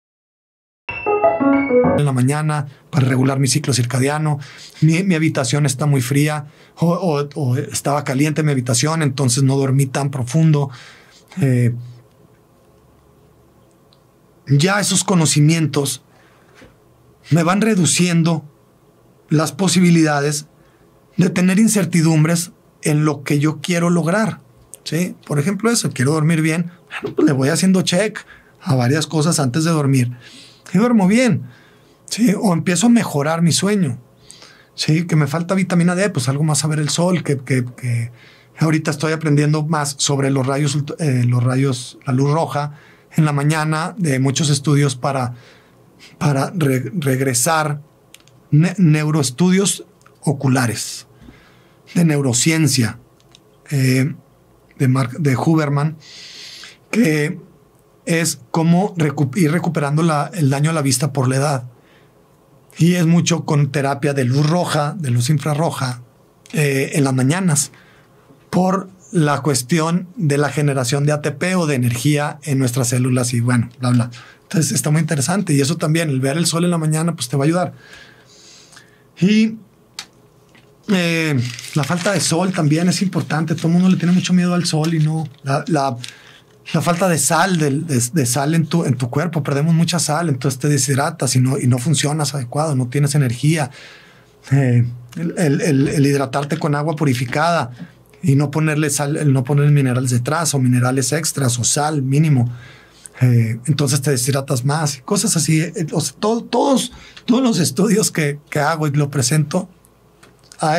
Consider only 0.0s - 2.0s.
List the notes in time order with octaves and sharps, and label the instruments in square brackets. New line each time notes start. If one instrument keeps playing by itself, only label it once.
[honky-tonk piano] E7
G#4
E5
C#4
C#7
B3
G1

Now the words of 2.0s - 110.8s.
en la mañana para regular mi ciclo circadiano, mi, habitación está muy fría, o, estaba caliente mi habitación, entonces no dormí tan profundo. Eh, ya esos conocimientos me van reduciendo las posibilidades de tener incertidumbres en lo que yo quiero lograr. ¿sí? Por ejemplo, eso, quiero dormir bien. Bueno, pues le voy haciendo check a varias cosas antes de dormir. Y duermo bien. ¿sí? O empiezo a mejorar mi sueño. Sí, que me falta vitamina D, pues algo más a ver el sol, que, que, ahorita estoy aprendiendo más sobre los rayos, eh, los rayos, la luz roja en la mañana, de muchos estudios para, para regresar neuroestudios oculares, de neurociencia, eh, de, de Huberman, que es cómo ir recuperando el daño a la vista por la edad. Y es mucho con terapia de luz roja, de luz infrarroja, eh, en las mañanas, por la cuestión de la generación de ATP o de energía en nuestras células y bueno, bla, bla. Entonces está muy interesante y eso también, el ver el sol en la mañana, pues te va a ayudar. Y eh, la falta de sol también es importante. Todo el mundo le tiene mucho miedo al sol y no. La, la, falta de sal, de, sal en tu, en tu cuerpo. Perdemos mucha sal, entonces te deshidratas y no, y no funcionas adecuado, no tienes energía. Eh, el, el, hidratarte con agua purificada y no ponerle sal, el no poner minerales detrás o minerales extras o sal mínimo. Eh, entonces te deshidratas más, cosas así. todos, todos los estudios que, que hago y lo presento a